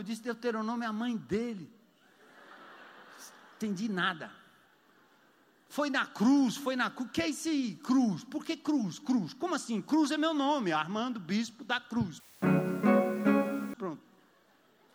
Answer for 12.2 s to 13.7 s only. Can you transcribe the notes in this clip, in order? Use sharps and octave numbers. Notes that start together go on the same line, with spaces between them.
F#2 D#3 F#3 A3 C#4
G#3 B3 F#4 C#5
G#3 C#4 G#4 C#5